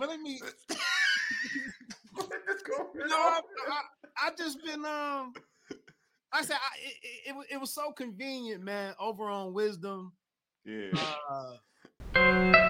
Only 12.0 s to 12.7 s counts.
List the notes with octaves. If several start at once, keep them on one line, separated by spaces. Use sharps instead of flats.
F#3 C5
E5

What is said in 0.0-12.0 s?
Man, let me you know, I, I, I just been um I said I, it, it, it, was- so convenient, man, over on wisdom. yeah. Uh